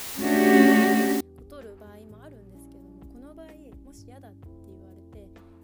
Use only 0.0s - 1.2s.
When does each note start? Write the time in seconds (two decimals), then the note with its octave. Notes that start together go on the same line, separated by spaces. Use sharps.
0.21 A3 C#4 D4 F#4 G4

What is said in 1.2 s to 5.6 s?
断る場合もあるんですけどもこの場合もし嫌だって言われて